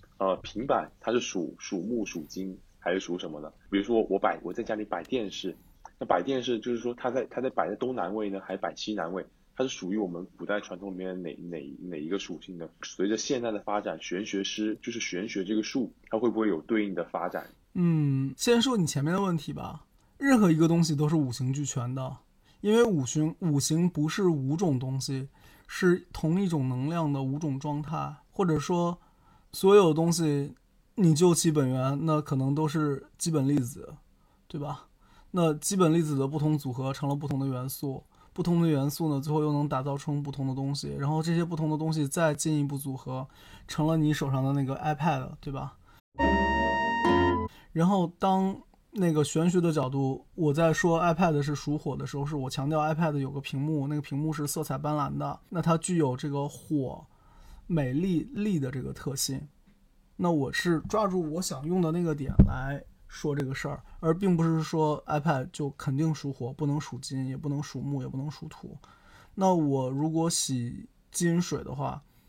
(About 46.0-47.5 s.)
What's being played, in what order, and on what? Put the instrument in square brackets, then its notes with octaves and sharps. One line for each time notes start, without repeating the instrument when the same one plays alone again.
[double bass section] C#2 F#3 G3 [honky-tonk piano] C#4 E4 [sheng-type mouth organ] A#5
[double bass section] G3 A#3
[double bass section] F2 A3 [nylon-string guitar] C#4 F4 [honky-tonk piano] B5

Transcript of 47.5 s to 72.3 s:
然后当。那个玄学的角度，我在说 iPad 是属火的时候，是我强调 iPad 有个屏幕，那个屏幕是色彩斑斓的，那它具有这个火、美丽、丽的这个特性。那我是抓住我想用的那个点来说这个事儿，而并不是说 iPad 就肯定属火，不能属金，也不能属木，也不能属土。那我如果洗金水的话，